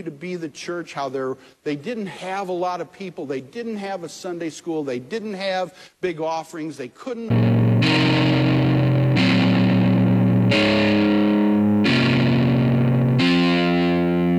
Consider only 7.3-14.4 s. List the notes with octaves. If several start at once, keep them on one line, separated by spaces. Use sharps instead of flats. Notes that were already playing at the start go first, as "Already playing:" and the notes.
Already playing: A#2 F#3 A#3 C#4 G#4
C3 F3 C4 D#4 A#4
A#2 F#3 C4
G#3 D#4 G#4 C#5
C3 D#3 A#3 C#4 F4
F3 C4 F4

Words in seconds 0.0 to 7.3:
to be the church, how they didn't have a lot of people, they didn't have a Sunday school, they didn't have big offerings, they couldn't